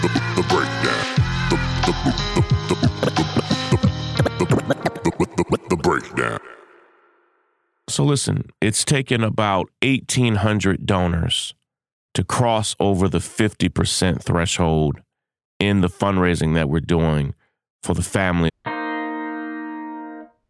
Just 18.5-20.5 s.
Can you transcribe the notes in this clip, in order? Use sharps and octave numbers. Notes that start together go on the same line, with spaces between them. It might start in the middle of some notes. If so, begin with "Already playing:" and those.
A#3 D#4 C5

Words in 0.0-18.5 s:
breakdown, the, the, the, the, the, the, the breakdown. So listen, it's taken about 1,800 donors to cross over the 50% threshold in the fundraising that we're doing for the family